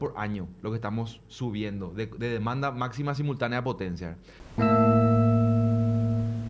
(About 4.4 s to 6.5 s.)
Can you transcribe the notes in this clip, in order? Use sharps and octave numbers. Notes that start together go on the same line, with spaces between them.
A2 A#3 E5 E6